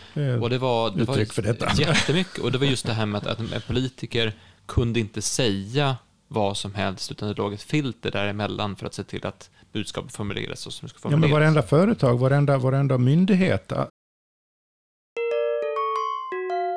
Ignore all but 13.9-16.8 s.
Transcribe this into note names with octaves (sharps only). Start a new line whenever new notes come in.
A#4
D5
A4
C#6
C6
F#4
F5